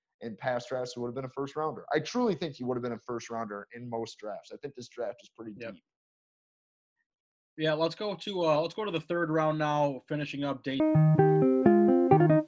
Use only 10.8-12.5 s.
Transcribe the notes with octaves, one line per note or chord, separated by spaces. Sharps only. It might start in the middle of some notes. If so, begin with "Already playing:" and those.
Already playing: D#4
D#3
D#3 G4
C4
G#3 F4
C4
D#3 G4
F4
D#4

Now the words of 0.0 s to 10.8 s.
in past drafts, he would have been a first rounder. I truly think he would have been a first rounder in most drafts. I think this draft is pretty yep. deep. Yeah, let's go to uh, let's go to the third round now, finishing up day